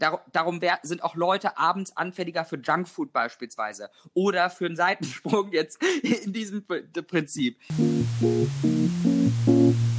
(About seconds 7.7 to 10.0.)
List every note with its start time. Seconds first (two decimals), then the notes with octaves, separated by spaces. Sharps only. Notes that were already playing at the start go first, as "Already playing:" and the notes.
Already playing: D#3
7.79 A#3 C#4 F4
8.00 A#2
8.21 A#3 F4 G#4
8.42 C#3
8.64 F3 A#3 D#4
8.84 F3
9.05 A#3 C#4
9.27 A#2
9.47 A#3 C#4 F4
9.69 A#2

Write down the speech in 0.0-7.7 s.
Dar darum wär, sind auch Leute abends anfälliger für Junkfood beispielsweise oder für einen Seitensprung jetzt in diesem Prinzip.